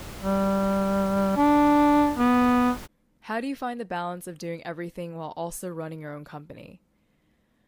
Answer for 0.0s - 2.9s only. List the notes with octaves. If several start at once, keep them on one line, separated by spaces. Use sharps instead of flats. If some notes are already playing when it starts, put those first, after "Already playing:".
G3
D4
B3